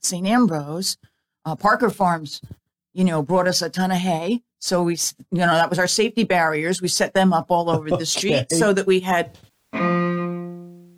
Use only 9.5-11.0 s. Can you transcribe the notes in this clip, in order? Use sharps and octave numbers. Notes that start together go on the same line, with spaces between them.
F3